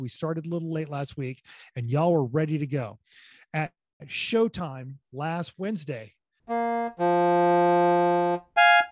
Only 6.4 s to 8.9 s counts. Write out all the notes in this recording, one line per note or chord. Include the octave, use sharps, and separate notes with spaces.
A#3
F3
F5 G#5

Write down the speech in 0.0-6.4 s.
We started a little late last week, and y'all were ready to go. At showtime last Wednesday,